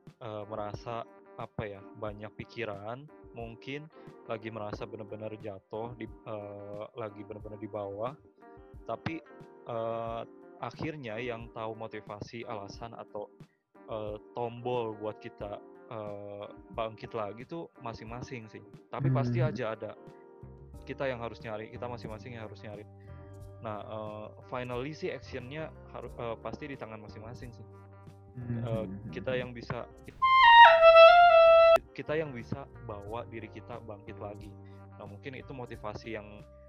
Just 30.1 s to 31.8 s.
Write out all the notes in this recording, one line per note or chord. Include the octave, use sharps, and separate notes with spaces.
C6
A#5
E5
E5
E5
F5
E5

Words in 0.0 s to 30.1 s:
uh, merasa apa ya banyak pikiran, mungkin lagi merasa benar-benar jatuh, di, uh, lagi benar-benar di bawah. Tapi uh, akhirnya yang tahu motivasi, alasan atau uh, tombol buat kita uh, bangkit lagi tuh masing-masing sih. Tapi hmm. pasti aja ada kita yang harus nyari, kita masing-masing yang harus nyari. Nah, uh, finally sih actionnya harus uh, pasti di tangan masing-masing sih. Hmm. Uh, kita yang bisa